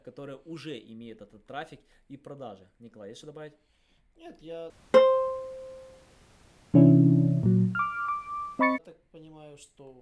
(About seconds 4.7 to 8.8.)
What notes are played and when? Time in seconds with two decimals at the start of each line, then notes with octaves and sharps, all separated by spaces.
4.94 C5
6.74 C3 E3 C#4 D4 E4
7.43 A#2 F#3
7.75 D6 F6
8.08 D6
8.59 C4 D#5 B5 C#6 A6 C#7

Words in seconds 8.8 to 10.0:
так понимаю, что